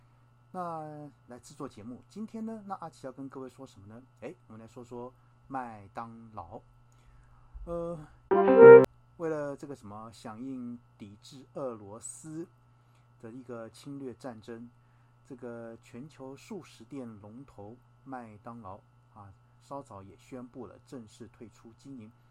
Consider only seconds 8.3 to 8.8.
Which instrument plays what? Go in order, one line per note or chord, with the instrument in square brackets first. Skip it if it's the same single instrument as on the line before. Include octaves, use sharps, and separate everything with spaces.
[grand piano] G3 [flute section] F4
[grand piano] C4
[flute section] A#4
[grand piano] C3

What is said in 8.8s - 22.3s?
为了这个什么响应抵制俄罗斯的一个侵略战争，这个全球素食店龙头麦当劳啊，稍早也宣布了正式退出经营